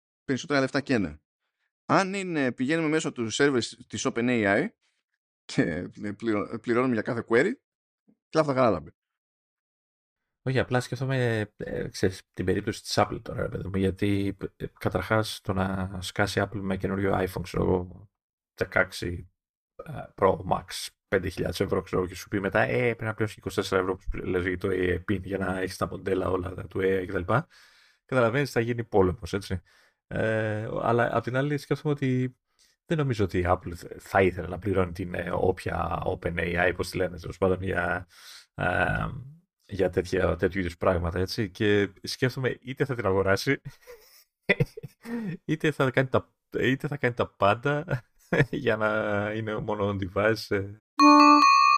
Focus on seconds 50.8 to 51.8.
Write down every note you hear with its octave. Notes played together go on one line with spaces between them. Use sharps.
D4 C#6
D6
C#6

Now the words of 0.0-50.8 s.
περισσότερα λεφτά καίνε. Αν είναι, πηγαίνουμε μέσω του servers της OpenAI, και πληρώνουμε για κάθε query, κλάφτα χαράλαμπε. Όχι, απλά σκέφτομαι ε, ξέρεις, την περίπτωση της Apple τώρα, παιδί μου, γιατί ε, καταρχάς το να σκάσει Apple με καινούριο iPhone, ξέρω εγώ, 16 ε, Pro Max, 5.000 ευρώ, ξέρω και σου πει μετά, ε, πρέπει να πληρώσεις 24 ευρώ που λέει το AI PIN για να έχεις τα μοντέλα όλα του AI κτλ. Καταλαβαίνεις, θα γίνει πόλεμος, έτσι. Ε, αλλά απ' την άλλη σκέφτομαι ότι δεν νομίζω ότι η Apple θα ήθελε να πληρώνει την ε, όποια OpenAI, πώς τη λένε, τέλος πάντων, για, ε, για τέτοια, τέτοιου είδους πράγματα, έτσι. Και σκέφτομαι είτε θα την αγοράσει, είτε θα κάνει τα, είτε θα κάνει τα πάντα για να είναι μόνο on device ε,